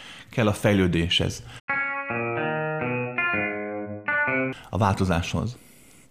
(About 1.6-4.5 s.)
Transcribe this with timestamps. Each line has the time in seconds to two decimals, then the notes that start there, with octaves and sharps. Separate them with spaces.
1.70 C#4
2.10 A#2
2.37 D#3
2.81 B2
3.18 F4
3.34 G#2
4.08 D4
4.27 C3